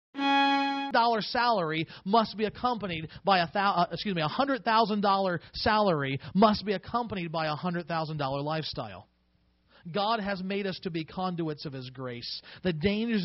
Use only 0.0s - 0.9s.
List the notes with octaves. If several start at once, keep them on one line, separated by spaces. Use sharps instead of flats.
C#4 G#5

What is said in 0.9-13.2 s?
dollar salary must be accompanied by a thou, uh, excuse me a hundred thousand dollar salary must be accompanied by a hundred thousand dollar lifestyle. God has made us to be conduits of His grace. The dangers